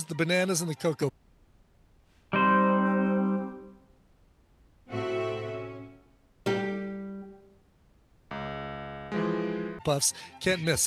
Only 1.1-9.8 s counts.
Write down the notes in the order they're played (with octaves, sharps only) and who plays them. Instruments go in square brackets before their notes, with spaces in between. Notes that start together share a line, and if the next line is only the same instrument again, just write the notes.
[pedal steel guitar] G3 D#4 C5 [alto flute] C4
[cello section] A2 C3 C4 F#4 A4 E5
C#4
[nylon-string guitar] G3 G4
[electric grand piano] C#2
E3 F3 G#3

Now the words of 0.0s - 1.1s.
the bananas, and the cocoa